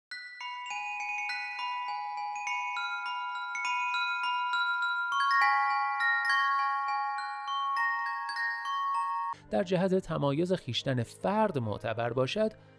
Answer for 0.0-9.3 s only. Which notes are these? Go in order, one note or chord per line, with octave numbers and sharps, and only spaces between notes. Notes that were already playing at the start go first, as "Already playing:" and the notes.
F#6 B6
B5 C#7
F7
G#5 D#7
G#5 C#7
D#7
C#7
F#6 B6
B5
G#5
G#5
D#7
B5 C#7
F6
B5
F6
C#7
B5 D#7
F6
B5
F6
F6
C#6
G#6
A#6
G#5 B6
G#5
F6 A#6
A#6
C#6 G#6
G#5
G#5
F#6
C#6
A#5 A#6
A#6
A#5 G#6
G#6
F#6 A#6
C#6
A#5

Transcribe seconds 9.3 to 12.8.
در جهت تمایز خیشتن فرد معتبر باشد